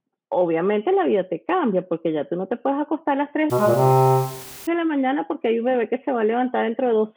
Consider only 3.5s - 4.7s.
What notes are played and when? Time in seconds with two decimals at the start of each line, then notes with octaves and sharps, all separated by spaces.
3.51 B2
3.59 G#3
3.67 A#2
3.75 C3